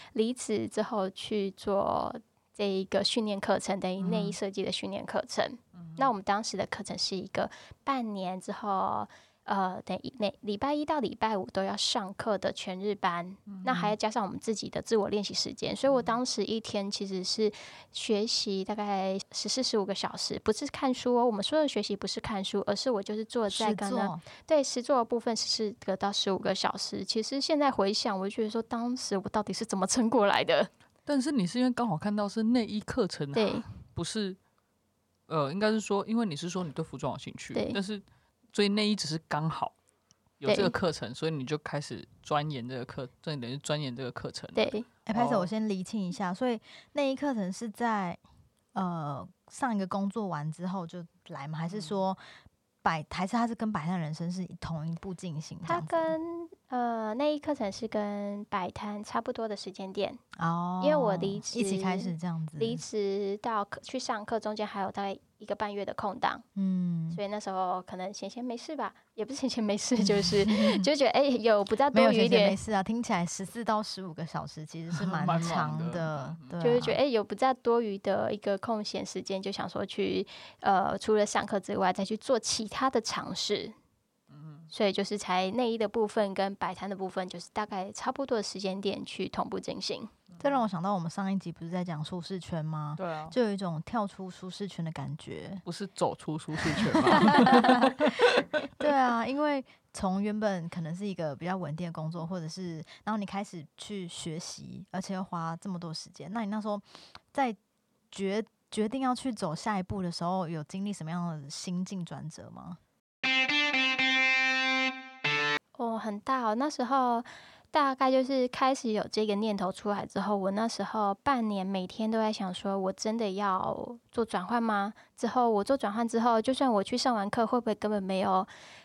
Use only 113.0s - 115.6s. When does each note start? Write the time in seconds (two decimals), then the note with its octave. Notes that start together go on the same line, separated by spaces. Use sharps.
113.24 C4
113.49 D4
113.74 C4
113.99 C4
115.25 D3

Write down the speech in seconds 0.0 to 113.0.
离职之后去做。这一个训练课程等于内衣设计的训练课程。那我们当时的课程是一个半年之后，呃，等于每礼拜一到礼拜五都要上课的全日班。那还要加上我们自己的自我练习时间，所以我当时一天其实是学习大概十四十五个小时，不是看书哦。我们说的学习不是看书，而是我就是坐在刚刚对实做的部分是得到十五个小时。其实现在回想，我就觉得说，当时我到底是怎么撑过来的？但是你是因为刚好看到是内衣课程，对，不是，呃，应该是说，因为你是说你对服装有兴趣，但是所以内衣只是刚好有这个课程，所以你就开始钻研这个课，这等于钻研这个课程。对，哎，拍手，我先厘清一下，所以内衣课程是在呃上一个工作完之后就来吗？还是说摆还是它是跟摆摊人生是同一步进行？它跟呃，那一课程是跟摆摊差不多的时间点哦，因为我离职一起开始这样子，离职到去上课中间还有大概一个半月的空档，嗯，所以那时候可能闲闲没事吧，也不是闲闲没事，就是就觉得哎，有不知道多余一点没事啊，听起来十四到十五个小时其实是 蛮长的，对就是觉得哎，有不知道多余的一个空闲时间，就想说去呃，除了上课之外，再去做其他的尝试。所以就是才内衣的部分跟摆摊的部分，就是大概差不多的时间点去同步进行。这让我想到我们上一集不是在讲舒适圈吗？对啊，就有一种跳出舒适圈的感觉。不是走出舒适圈吗？对啊，因为从原本可能是一个比较稳定的工作，或者是然后你开始去学习，而且要花这么多时间，那你那时候在决决定要去走下一步的时候，有经历什么样的心境转折吗？